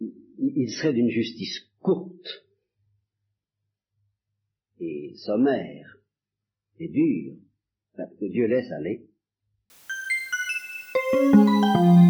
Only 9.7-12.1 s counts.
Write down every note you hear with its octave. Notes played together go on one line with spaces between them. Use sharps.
G6
C7
F#6
E7
C5
C#4
G#3
B5
G5
F3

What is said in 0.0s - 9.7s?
il serait d'une justice courte et sommaire et dure que Dieu laisse aller